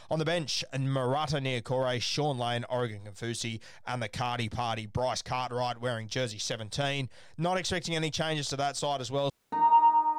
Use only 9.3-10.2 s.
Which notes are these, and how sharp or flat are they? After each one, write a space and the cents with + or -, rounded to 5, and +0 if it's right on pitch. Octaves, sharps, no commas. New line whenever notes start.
D#4 -20 A#5 +0